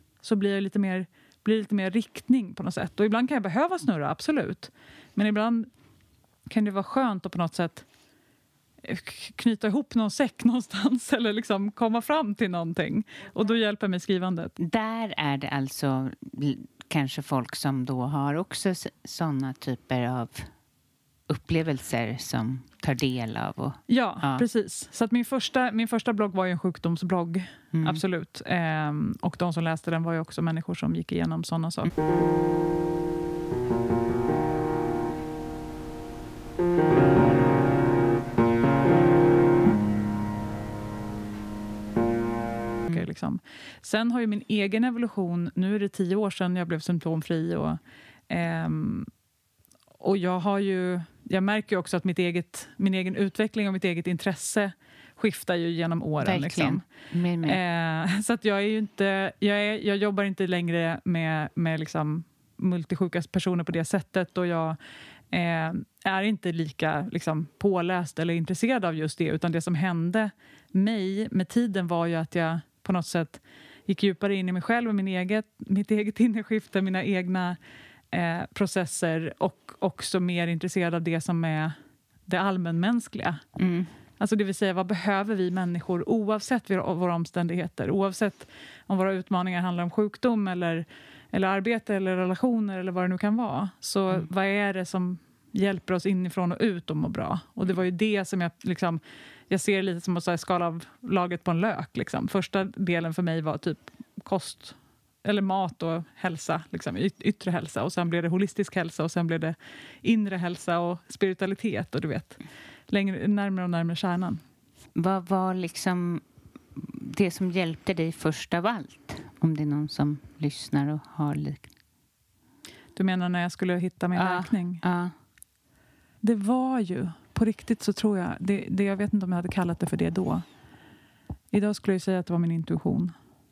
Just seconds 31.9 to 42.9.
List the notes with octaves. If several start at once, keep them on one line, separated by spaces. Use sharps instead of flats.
D#3
F3
D#3
B2
A#2
A#2
B2
D#3
F3
D#3
B2
C#3
A#2
A#2
C#3
F3
D#3
G#2
A#2